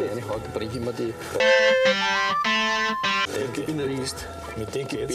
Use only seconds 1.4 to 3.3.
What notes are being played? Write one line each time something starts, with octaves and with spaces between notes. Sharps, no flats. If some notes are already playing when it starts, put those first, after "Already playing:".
Already playing: A3 C5
G3
A5
C6
D6
A3 C6
G3